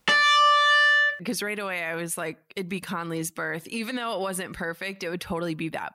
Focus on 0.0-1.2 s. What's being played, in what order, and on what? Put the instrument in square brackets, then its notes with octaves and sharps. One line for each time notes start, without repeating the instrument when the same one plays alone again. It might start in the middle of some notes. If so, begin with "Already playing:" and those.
[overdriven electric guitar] D5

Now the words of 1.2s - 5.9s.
Because right away I was like, it'd be Conley's birth. Even though it wasn't perfect, it would totally be that.